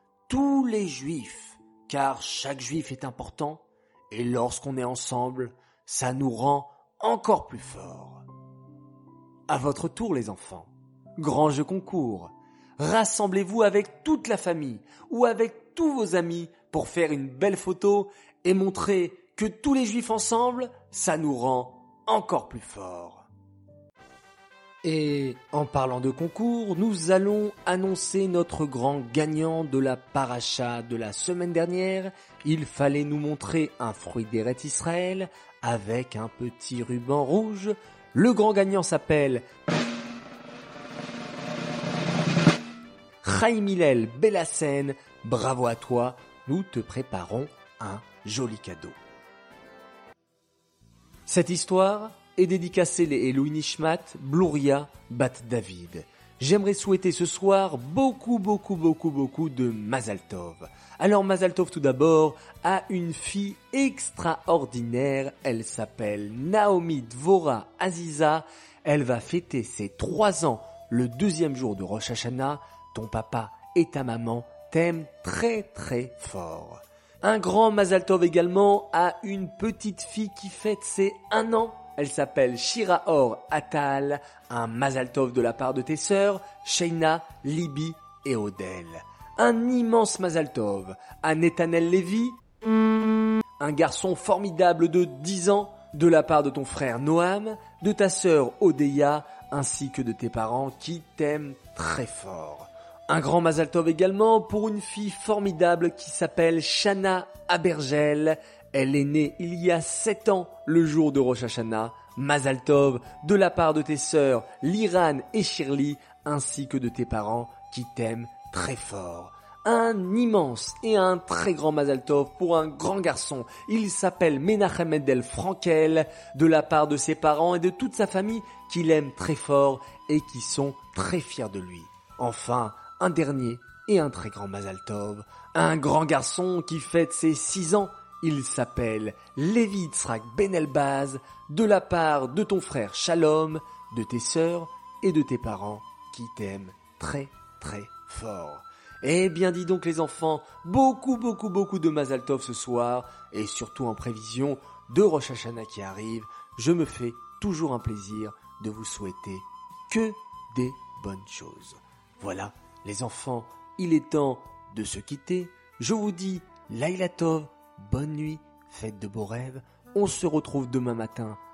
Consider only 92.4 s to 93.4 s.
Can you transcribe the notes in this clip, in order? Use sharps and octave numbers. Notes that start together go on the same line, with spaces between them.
A3
A3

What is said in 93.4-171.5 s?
un garçon formidable de 10 ans, de la part de ton frère Noam, de ta sœur Odeya, ainsi que de tes parents qui t'aiment très fort. Un grand Mazaltov également pour une fille formidable qui s'appelle Shana Abergel. Elle est née il y a 7 ans, le jour de Rosh Hashanah, Mazal Tov de la part de tes sœurs Liran et Shirley ainsi que de tes parents qui t'aiment très fort. Un immense et un très grand Mazal Tov pour un grand garçon. Il s'appelle Menachem Edel Frankel de la part de ses parents et de toute sa famille qui l'aiment très fort et qui sont très fiers de lui. Enfin, un dernier et un très grand Mazal Tov, un grand garçon qui fête ses six ans il s'appelle Lévi Tzrak Ben Elbaz de la part de ton frère Shalom, de tes sœurs et de tes parents qui t'aiment très très fort. Eh bien dis donc les enfants, beaucoup beaucoup beaucoup de Mazaltov ce soir et surtout en prévision de Rosh Hashanah qui arrive, je me fais toujours un plaisir de vous souhaiter que des bonnes choses. Voilà les enfants, il est temps de se quitter. Je vous dis Laila Tov bonne nuit, faites de beaux rêves. On se retrouve demain matin